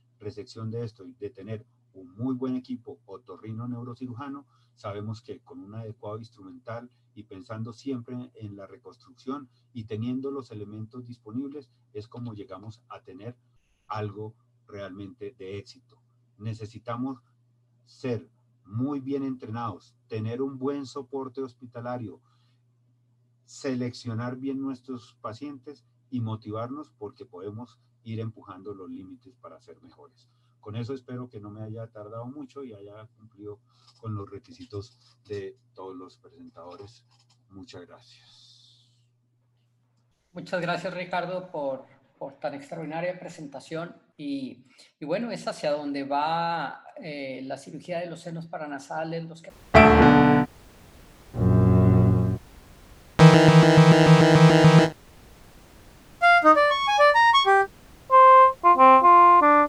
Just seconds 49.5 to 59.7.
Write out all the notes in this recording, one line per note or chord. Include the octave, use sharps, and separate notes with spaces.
D#1 D2 A3 E5 D7
B1 B2 D3
A#1 F#2
D#3 E3
F5
D#4
D5
C#6
G#5
D5
A#5
C#6
G4
C5
F4
C4
F4
D4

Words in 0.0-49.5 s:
resección de esto y de tener un muy buen equipo otorrino neurocirujano, sabemos que con un adecuado instrumental y pensando siempre en la reconstrucción y teniendo los elementos disponibles, es como llegamos a tener algo realmente de éxito. Necesitamos ser muy bien entrenados, tener un buen soporte hospitalario, seleccionar bien nuestros pacientes y motivarnos porque podemos ir empujando los límites para ser mejores. Con eso espero que no me haya tardado mucho y haya cumplido con los requisitos de todos los presentadores. Muchas gracias. Muchas gracias Ricardo por, por tan extraordinaria presentación y, y, bueno, es hacia donde va eh, la cirugía de los senos paranasales, los que